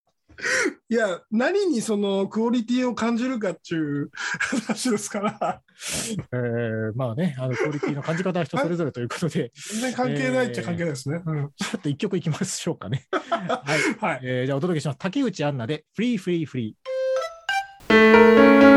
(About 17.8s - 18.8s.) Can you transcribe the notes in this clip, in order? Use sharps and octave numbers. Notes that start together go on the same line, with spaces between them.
A3
A#4
C#4
C#4